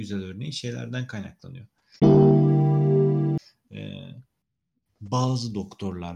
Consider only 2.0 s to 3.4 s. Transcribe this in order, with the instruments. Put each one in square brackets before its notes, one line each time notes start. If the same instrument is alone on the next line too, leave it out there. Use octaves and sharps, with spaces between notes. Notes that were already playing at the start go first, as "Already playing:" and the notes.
[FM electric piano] D3 G3 A#3 E4 G4